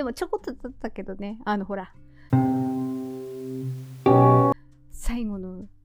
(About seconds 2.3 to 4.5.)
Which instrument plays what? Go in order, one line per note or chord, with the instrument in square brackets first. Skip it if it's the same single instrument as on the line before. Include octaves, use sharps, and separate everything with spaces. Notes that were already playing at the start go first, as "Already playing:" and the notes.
[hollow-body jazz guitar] C3
[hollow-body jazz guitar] B1 F2 G4 [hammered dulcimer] B2 C#4